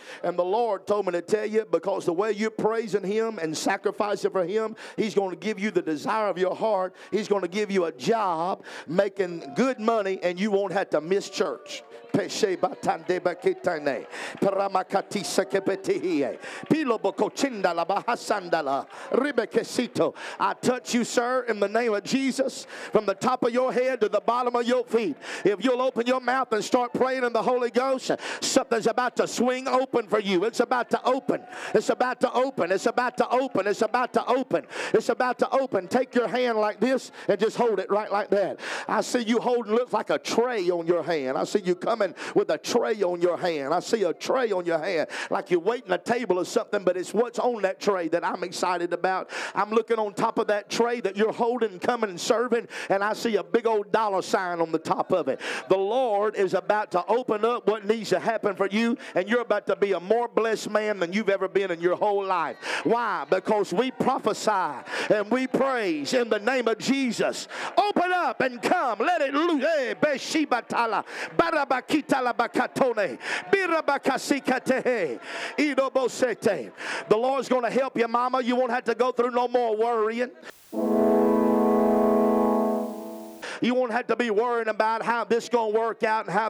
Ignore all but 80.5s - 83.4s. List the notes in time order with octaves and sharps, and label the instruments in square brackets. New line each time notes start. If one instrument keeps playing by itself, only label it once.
[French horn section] G#3 A3 B3 E4 G#4